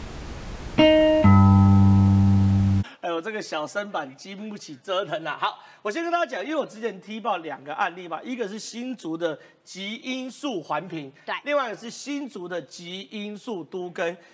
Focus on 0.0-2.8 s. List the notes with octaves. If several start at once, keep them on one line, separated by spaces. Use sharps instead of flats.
D#4
G2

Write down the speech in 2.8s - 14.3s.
哎，我这个小身板经不起折腾啊。好，我先跟大家讲，因为我之前踢爆两个案例嘛，一个是新竹的极音速环评，对，另外一个是新竹的极音速都跟。